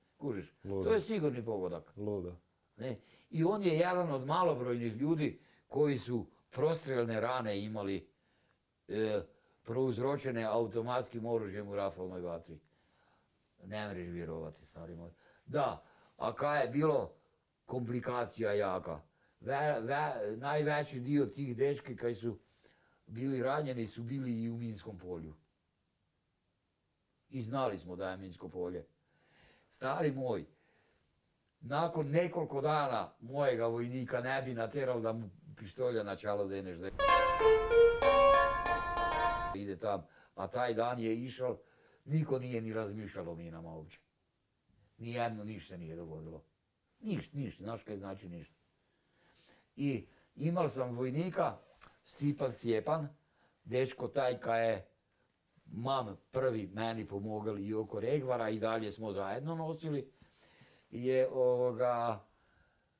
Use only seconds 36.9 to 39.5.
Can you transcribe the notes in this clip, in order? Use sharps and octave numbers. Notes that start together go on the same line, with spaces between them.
C#5
F4 C5
F4 A4
A#4
C4 C#5
F4
F4
F4
D#4
F4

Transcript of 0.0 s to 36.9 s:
Kužiš? To je sigurni pogodak. Ludo. Ne? I on je jedan od malobrojnih ljudi koji su prostrelne rane imali e, prouzročene automatskim oružjem u rafalnoj vatri. Ne mreš vjerovati, stari moj. Da, a kaj je bilo komplikacija jaka. Ve, ve- najveći dio tih dečki koji su bili ranjeni su bili i u minskom polju. I znali smo da je minsko polje. Stari moj, nakon nekoliko dana mojega vojnika ne bi natjerao da mu pištolja na čalo deneš da